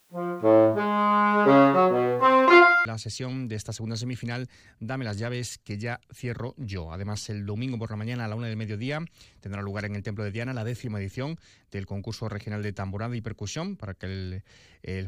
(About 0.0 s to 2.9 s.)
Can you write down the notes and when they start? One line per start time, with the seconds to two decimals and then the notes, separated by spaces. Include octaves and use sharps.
0.11 F3
0.42 A2
0.76 G#3
1.46 C#3
1.74 F#3
1.90 B2
2.21 C4
2.48 F4
2.61 F5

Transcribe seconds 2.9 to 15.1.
la sesión de esta segunda semifinal Dame las llaves que ya cierro yo. Además, el domingo por la mañana a la una del mediodía tendrá lugar en el Templo de Diana la décima edición del concurso regional de tamborada y percusión, para que el,